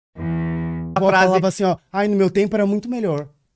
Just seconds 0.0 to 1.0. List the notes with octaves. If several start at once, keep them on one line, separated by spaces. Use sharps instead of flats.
E2